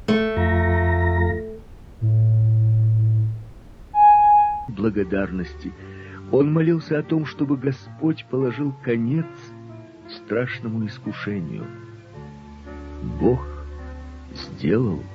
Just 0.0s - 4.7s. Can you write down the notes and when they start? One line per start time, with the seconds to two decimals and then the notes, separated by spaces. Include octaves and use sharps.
0.08 A3
0.37 F2 F4 A#5
2.01 A2
3.93 G#5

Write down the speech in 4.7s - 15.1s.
благодарности. Он молился о том, чтобы Господь положил конец страшному искушению. Бог сделал